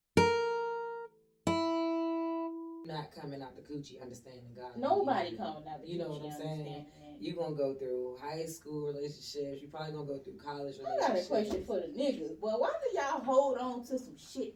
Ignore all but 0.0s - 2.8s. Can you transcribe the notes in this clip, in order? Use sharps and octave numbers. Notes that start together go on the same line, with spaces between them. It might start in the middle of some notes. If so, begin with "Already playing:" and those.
A#4
E4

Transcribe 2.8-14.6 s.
not coming out the coochie understanding God. Nobody you, coming out. The You know what I'm saying? understanding that. You gonna go through high school relationships. You probably gonna go through college I got a relationships. question for the niggas. Boy, why do y'all hold on to some shit